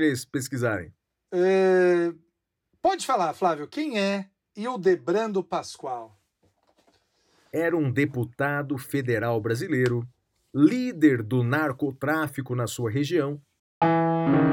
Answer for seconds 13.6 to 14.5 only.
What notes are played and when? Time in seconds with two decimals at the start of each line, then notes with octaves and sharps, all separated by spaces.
13.82 E3
14.26 C#3
14.33 D#3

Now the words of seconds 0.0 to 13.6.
eles pesquisarem? É... Pode falar, Flávio, quem é Ildebrando Pascoal? Era um deputado federal brasileiro, líder do narcotráfico na sua região